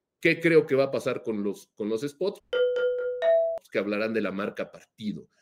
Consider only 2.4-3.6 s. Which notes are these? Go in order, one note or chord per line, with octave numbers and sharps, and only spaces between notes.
B4
B4
B4
E5